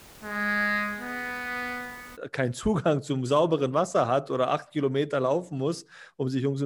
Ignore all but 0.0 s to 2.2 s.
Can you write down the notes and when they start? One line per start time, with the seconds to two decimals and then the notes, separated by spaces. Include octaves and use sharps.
0.23 G#3
0.97 B3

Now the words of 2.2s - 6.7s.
keinen Zugang zum sauberen Wasser hat oder acht Kilometer laufen muss, um sich um so